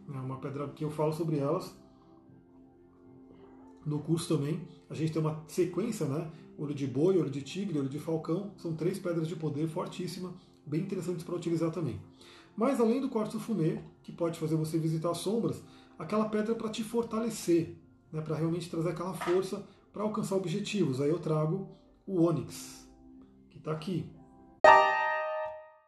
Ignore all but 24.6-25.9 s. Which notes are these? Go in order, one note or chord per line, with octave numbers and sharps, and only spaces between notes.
D#5 G5 A5 A#5 D6